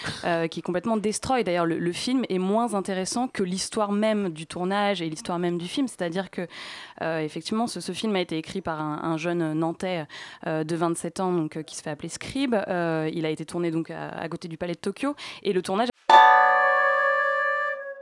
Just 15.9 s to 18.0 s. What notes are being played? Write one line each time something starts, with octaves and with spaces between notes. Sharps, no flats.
B3 C#5 D5 A5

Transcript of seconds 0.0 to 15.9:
euh, qui est complètement destroy. D'ailleurs, le, le film est moins intéressant que l'histoire même du tournage et l'histoire même du film. C'est-à-dire que, effectivement, ce, film a été écrit par un, un jeune Nantais euh, de 27 ans, donc, euh, qui se fait appeler Scribe. Euh, il a été tourné donc à, côté du Palais de Tokyo, et le tournage